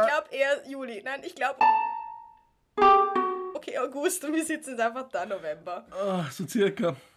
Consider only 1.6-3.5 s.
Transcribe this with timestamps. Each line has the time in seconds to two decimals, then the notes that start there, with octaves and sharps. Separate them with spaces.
1.61 A5 A#5
2.77 G4 G#4
3.15 F#4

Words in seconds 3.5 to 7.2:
okay, August und wir sitzen jetzt einfach da November. Oh, so circa.